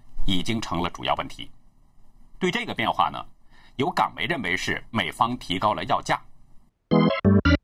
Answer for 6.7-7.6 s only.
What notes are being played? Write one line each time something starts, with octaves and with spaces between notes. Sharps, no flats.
E3 G#3 B3 C6
C#5 E5 C6
G2 G3 A3
E2 C#4 D4 B5 F6